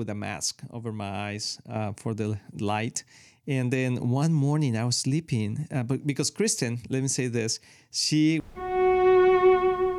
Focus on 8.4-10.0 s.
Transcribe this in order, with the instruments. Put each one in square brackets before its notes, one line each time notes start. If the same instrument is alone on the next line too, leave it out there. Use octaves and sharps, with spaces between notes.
[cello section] F#4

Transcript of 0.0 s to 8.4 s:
with a mask over my eyes uh, for the light. And then one morning I was sleeping, uh, but because Kristen, let me say this, she